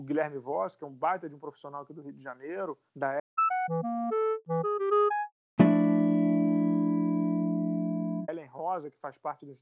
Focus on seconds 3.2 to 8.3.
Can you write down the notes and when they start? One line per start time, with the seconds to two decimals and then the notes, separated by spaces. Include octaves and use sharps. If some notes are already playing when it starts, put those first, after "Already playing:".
3.38 E6
3.50 F#5
3.69 E3
3.83 A#3
4.11 A4
4.49 E3
4.64 G#4
4.79 G4
4.91 G#4
5.10 G#5
5.59 F3 A3 D4 E4 D5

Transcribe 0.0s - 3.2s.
Guilherme Voss, que é um baita de um profissional aqui do Rio de Janeiro, da